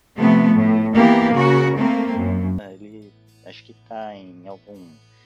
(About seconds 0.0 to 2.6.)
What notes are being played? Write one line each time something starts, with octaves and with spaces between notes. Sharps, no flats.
C3 F3 A3 B3
A2
E3 A#3 B3 G4
C#3 F#4 A#4
A3 A#3 C4
F#2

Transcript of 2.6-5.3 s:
ele acho que tá em algum